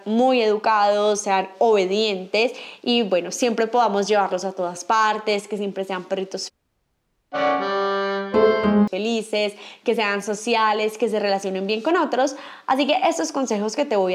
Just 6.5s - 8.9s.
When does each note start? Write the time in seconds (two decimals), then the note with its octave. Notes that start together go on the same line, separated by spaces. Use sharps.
7.34 C#4 D5 F#5
7.60 G3
8.34 A3 C5
8.63 G#3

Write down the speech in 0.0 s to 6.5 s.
muy educados, sean obedientes y bueno, siempre podamos llevarlos a todas partes, que siempre sean perritos